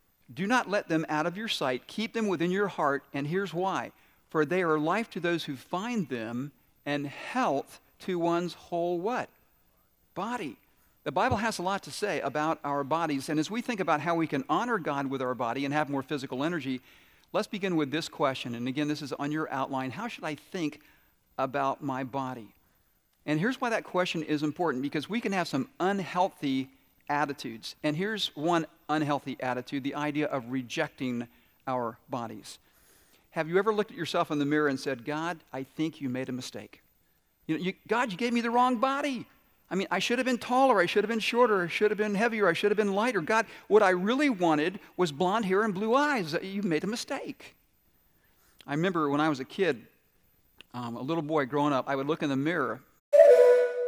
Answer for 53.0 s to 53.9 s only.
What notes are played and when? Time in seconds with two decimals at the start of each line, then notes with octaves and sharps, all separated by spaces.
53.13 D5
53.18 E5
53.24 D5
53.29 B4